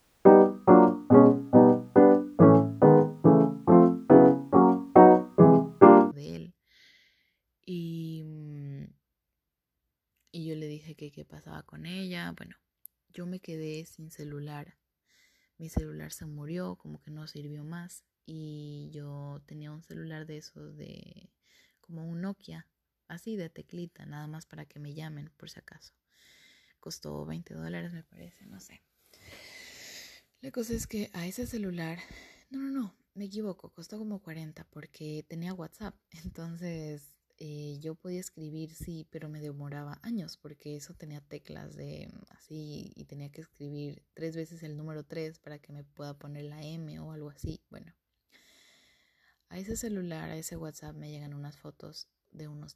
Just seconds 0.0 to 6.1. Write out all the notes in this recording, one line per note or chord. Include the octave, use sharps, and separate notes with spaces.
G3 B3 D#4
F#3 A#3 D4 F4
B2 G#3 C#4
B2 G3 B3 D#4
G3 B3 D4
A2 E3 A3 C#4
D#3 G#3 B3
C#3 E3 A3
F3 A3 C4 F4
C#3 F#3 B3 E4
F#3 A#3 C#4
F#3 B3 D#4 F#4
C3 E3 G#3
G3 A#3 D4 F4